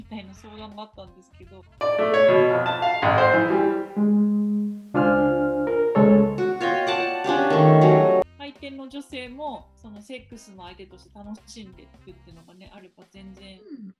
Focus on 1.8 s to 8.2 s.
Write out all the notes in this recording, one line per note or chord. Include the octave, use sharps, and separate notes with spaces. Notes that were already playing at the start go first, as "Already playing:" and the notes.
D5
A3
C#5
B2
F2
A5
F5
A1
C5
E3
G3
G#3
C#2 D4 F4 C5 G#5 F6
A#4
C#2 G#3 A4 C#5
F#4
F4 C#5 D#5 G5
D5 F#5 A5
C#4 D4 F4 G4
D#3 A3
F#3 G3 C#4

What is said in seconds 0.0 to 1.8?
みたいな相談があったんですけど